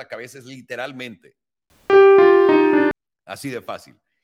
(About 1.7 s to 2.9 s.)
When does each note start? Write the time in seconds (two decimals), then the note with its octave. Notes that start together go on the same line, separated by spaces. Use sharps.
1.90 G4
2.18 F4
2.49 D#4
2.73 D4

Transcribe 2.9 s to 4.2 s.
así de fácil.